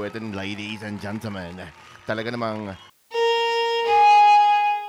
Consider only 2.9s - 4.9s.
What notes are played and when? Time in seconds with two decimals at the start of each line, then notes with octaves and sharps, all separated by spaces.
3.12 A#4
3.87 G#4